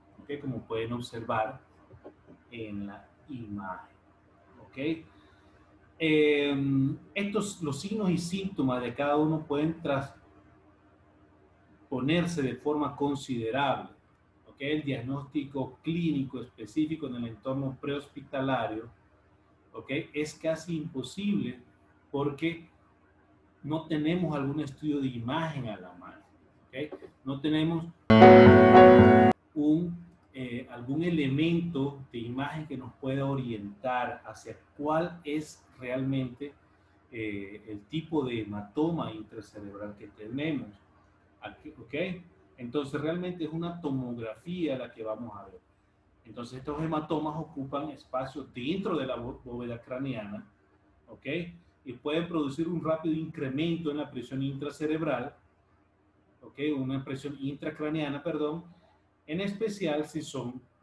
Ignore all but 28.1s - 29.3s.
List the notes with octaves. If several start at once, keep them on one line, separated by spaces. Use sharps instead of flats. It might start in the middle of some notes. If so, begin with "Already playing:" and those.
Already playing: A2
F#3 B3 F#4 C#5
A2
F#3 B3 F#4 C#5
A2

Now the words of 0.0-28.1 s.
¿okay? Como pueden observar en la imagen. ¿Ok? Em, estos, los signos y síntomas de cada uno pueden transponerse de forma considerable. El diagnóstico clínico específico en el entorno prehospitalario ¿ok? es casi imposible porque no tenemos algún estudio de imagen a la mano. ¿ok? No tenemos